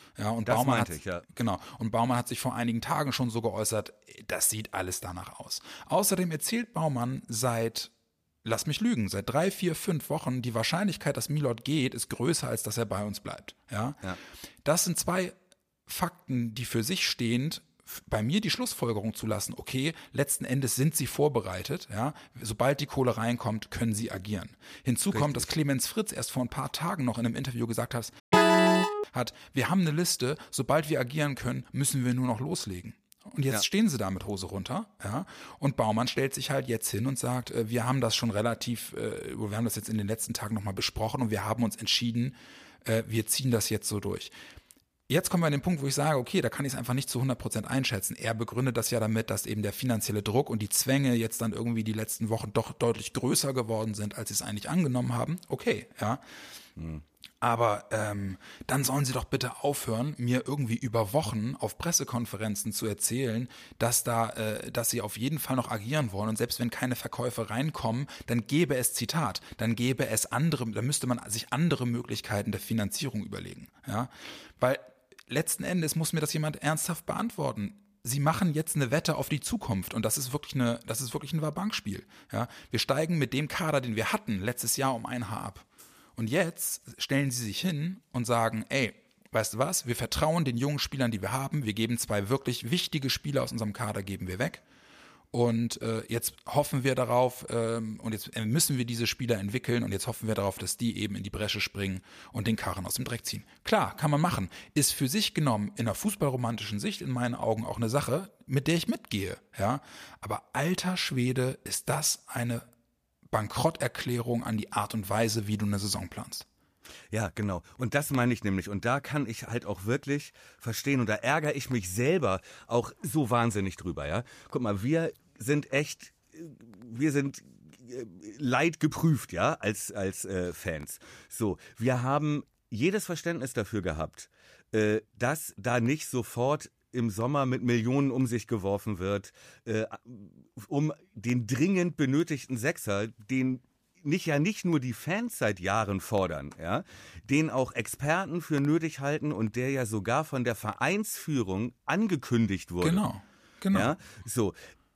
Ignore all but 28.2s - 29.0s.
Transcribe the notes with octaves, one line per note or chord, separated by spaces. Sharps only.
F#3 E4 G#4 A5 B5 F#6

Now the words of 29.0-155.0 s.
hat, wir haben eine Liste, sobald wir agieren können, müssen wir nur noch loslegen. Und jetzt ja. stehen sie da mit Hose runter, ja. Und Baumann stellt sich halt jetzt hin und sagt, äh, wir haben das schon relativ, äh, wir haben das jetzt in den letzten Tagen nochmal besprochen und wir haben uns entschieden, äh, wir ziehen das jetzt so durch. Jetzt kommen wir an den Punkt, wo ich sage, okay, da kann ich es einfach nicht zu 100 Prozent einschätzen. Er begründet das ja damit, dass eben der finanzielle Druck und die Zwänge jetzt dann irgendwie die letzten Wochen doch deutlich größer geworden sind, als sie es eigentlich angenommen haben. Okay, ja. Aber ähm, dann sollen sie doch bitte aufhören, mir irgendwie über Wochen auf Pressekonferenzen zu erzählen, dass da, äh, dass sie auf jeden Fall noch agieren wollen und selbst wenn keine Verkäufe reinkommen, dann gäbe es Zitat, dann gäbe es andere, dann müsste man sich andere Möglichkeiten der Finanzierung überlegen, ja, weil letzten Endes muss mir das jemand ernsthaft beantworten sie machen jetzt eine Wette auf die Zukunft und das ist wirklich eine, das ist wirklich ein Wabankspiel. Ja, wir steigen mit dem Kader, den wir hatten letztes Jahr um ein Haar ab. Und jetzt stellen sie sich hin und sagen, ey, weißt du was, wir vertrauen den jungen Spielern, die wir haben, wir geben zwei wirklich wichtige Spieler aus unserem Kader, geben wir weg. Und äh, jetzt hoffen wir darauf, ähm, und jetzt müssen wir diese Spieler entwickeln und jetzt hoffen wir darauf, dass die eben in die Bresche springen und den Karren aus dem Dreck ziehen. Klar, kann man machen. Ist für sich genommen in einer fußballromantischen Sicht in meinen Augen auch eine Sache, mit der ich mitgehe. Ja, aber alter Schwede, ist das eine Bankrotterklärung an die Art und Weise, wie du eine Saison planst. Ja, genau. Und das meine ich nämlich. Und da kann ich halt auch wirklich verstehen. Und da ärgere ich mich selber auch so wahnsinnig drüber, ja. Guck mal, wir sind echt, wir sind leid geprüft, ja, als als äh, Fans. So, wir haben jedes Verständnis dafür gehabt, äh, dass da nicht sofort im Sommer mit Millionen um sich geworfen wird, äh, um den dringend benötigten Sechser, den nicht ja nicht nur die Fans seit Jahren fordern, ja, den auch Experten für nötig halten und der ja sogar von der Vereinsführung angekündigt wurde. Genau, genau. Ja, so.